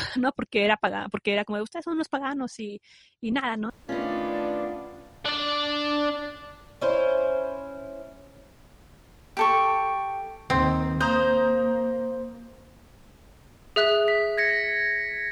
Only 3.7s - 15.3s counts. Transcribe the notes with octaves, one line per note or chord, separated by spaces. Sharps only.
D#3 A3 B3 C#4 D4 F4 D5
D4 D5
C#4 E4 C5
G4 A4 C#6
D#2 D#3 C4
A#3 C5 A#5 D#6 G6
G#4 E5 F#6
B6
G#6 A#6 C#7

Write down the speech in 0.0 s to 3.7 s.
¿no? Porque era pagana, porque era como, ustedes son unos paganos y, y nada, ¿no?